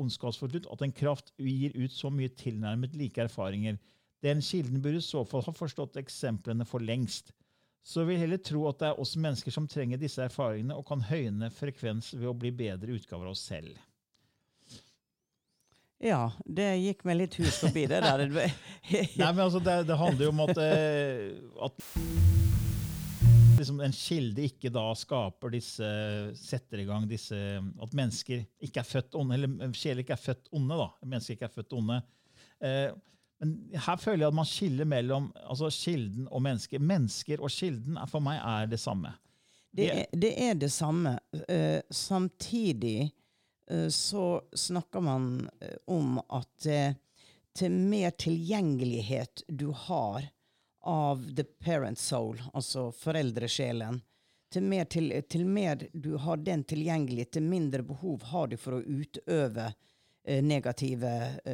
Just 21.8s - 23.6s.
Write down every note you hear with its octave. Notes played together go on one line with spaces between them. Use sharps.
E3
F2
A2
D#3 G3
A#2 G3